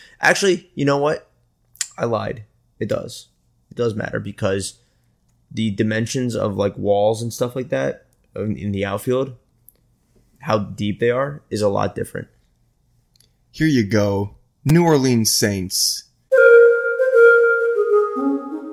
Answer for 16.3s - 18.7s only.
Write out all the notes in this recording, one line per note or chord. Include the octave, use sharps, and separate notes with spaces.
C5
A#4
C5
A#4
A#4
G#4
G#4
C4
C#4
D#4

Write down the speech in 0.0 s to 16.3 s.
Actually, you know what? I lied. It does. It does matter because the dimensions of like walls and stuff like that in the outfield, how deep they are, is a lot different. Here you go. New Orleans Saints,